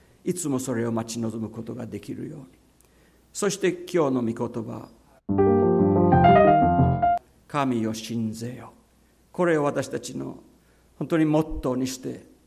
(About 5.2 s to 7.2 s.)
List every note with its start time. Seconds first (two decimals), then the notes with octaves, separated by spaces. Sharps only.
5.29 G2
5.38 G4
5.46 A#3
5.62 F3
5.79 G2
5.96 F3
6.12 F1 G5
6.24 G3 F5
6.35 D#5
6.44 D#3 F5
6.61 F2
6.78 F1
7.02 F5